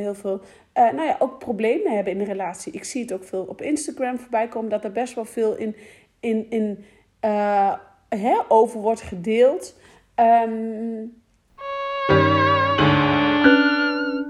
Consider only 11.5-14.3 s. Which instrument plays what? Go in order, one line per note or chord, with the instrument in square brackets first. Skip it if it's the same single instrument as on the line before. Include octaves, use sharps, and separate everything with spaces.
[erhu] C#5
[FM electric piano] G2 D#4 [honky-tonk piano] D#3 G3 C#4
[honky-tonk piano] D2 G#2 F#7 [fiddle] D4
[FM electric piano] C#4 B4 [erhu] F6 [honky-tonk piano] F#6